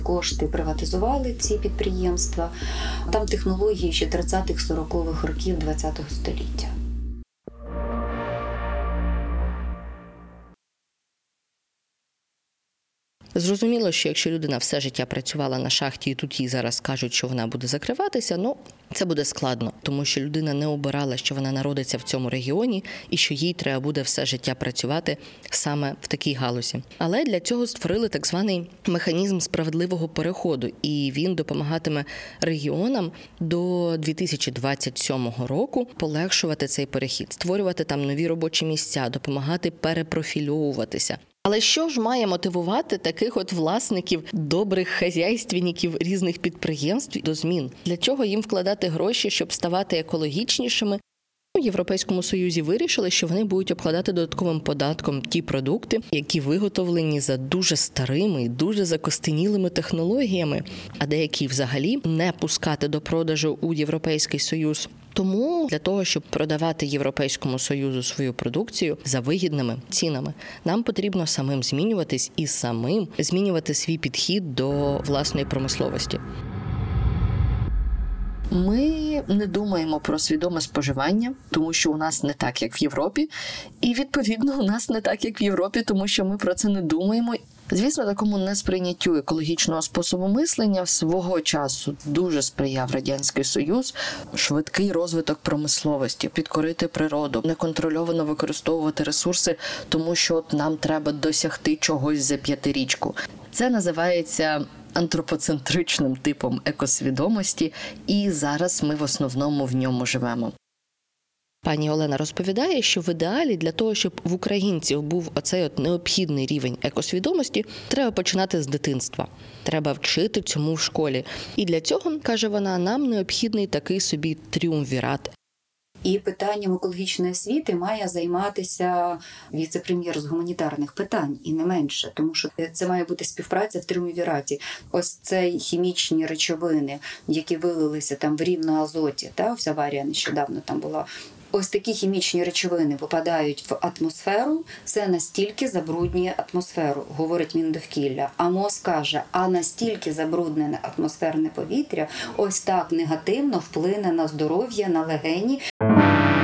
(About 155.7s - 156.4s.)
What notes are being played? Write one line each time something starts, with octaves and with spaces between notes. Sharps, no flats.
A2
G#2
G2 C#3 E3 G3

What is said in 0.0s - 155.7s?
кошти приватизували ці підприємства. Там технології ще 30-х, 40-х років ХХ століття. Зрозуміло, що якщо людина все життя працювала на шахті, і тут їй зараз кажуть, що вона буде закриватися, ну це буде складно, тому що людина не обирала, що вона народиться в цьому регіоні, і що їй треба буде все життя працювати саме в такій галузі. Але для цього створили так званий механізм справедливого переходу, і він допомагатиме регіонам до 2027 року полегшувати цей перехід, створювати там нові робочі місця, допомагати перепрофільовуватися. Але що ж має мотивувати таких от власників добрих хазяйственників різних підприємств до змін? Для чого їм вкладати гроші, щоб ставати екологічнішими? У Європейському Союзі вирішили, що вони будуть обкладати додатковим податком ті продукти, які виготовлені за дуже старими і дуже закостенілими технологіями, а деякі взагалі не пускати до продажу у Європейський Союз. Тому для того, щоб продавати Європейському союзу свою продукцію за вигідними цінами, нам потрібно самим змінюватись і самим змінювати свій підхід до власної промисловості. Ми не думаємо про свідоме споживання, тому що у нас не так, як в Європі, і відповідно у нас не так, як в Європі, тому що ми про це не думаємо. Звісно, такому несприйняттю екологічного способу мислення свого часу дуже сприяв радянський союз, швидкий розвиток промисловості, підкорити природу, неконтрольовано використовувати ресурси, тому що от нам треба досягти чогось за п'ятирічку. Це називається антропоцентричним типом екосвідомості, і зараз ми в основному в ньому живемо. Пані Олена розповідає, що в ідеалі для того, щоб в українців був оцей от необхідний рівень екосвідомості, треба починати з дитинства. Треба вчити цьому в школі. І для цього каже вона: нам необхідний такий собі тріумвірат і питанням екологічної освіти має займатися віце-прем'єр з гуманітарних питань і не менше, тому що це має бути співпраця в триумвіраті. Ось це хімічні речовини, які вилилися там в рівно азоті. Та ось аварія нещодавно там була ось такі хімічні речовини попадають в атмосферу, це настільки забруднює атмосферу, говорить Міндовкілля. А МОЗ каже, а настільки забруднене атмосферне повітря, ось так негативно вплине на здоров'я, на легені,